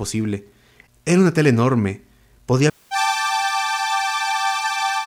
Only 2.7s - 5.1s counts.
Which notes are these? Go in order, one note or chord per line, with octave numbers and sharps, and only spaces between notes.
G5 A5 D6